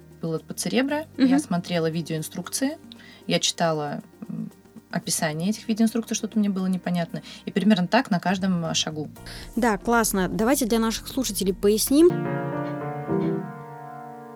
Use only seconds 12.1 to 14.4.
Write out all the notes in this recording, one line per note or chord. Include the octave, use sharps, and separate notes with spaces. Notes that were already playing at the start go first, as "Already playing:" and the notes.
Already playing: D3 F3 A#3
C#3
D4
D3
E3 G3 A#3
E3 G3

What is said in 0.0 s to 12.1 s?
было по Церебро, угу. я смотрела видеоинструкции, я читала описание этих видеоинструкций, что-то мне было непонятно. И примерно так на каждом шагу. Да, классно. Давайте для наших слушателей поясним,